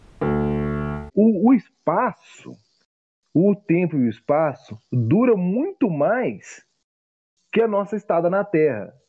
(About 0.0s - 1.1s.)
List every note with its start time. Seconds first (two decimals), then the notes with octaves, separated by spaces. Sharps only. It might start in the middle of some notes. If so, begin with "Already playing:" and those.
0.21 D2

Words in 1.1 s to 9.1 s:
o, o espaço o tempo e o espaço dura muito mais que a nossa estada na Terra.